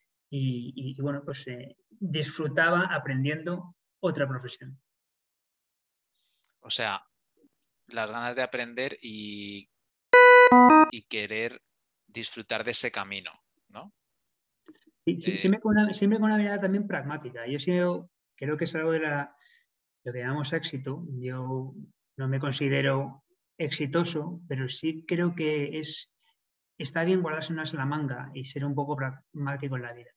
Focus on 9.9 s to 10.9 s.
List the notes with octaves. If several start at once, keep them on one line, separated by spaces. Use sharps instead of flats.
B4
B3
D#4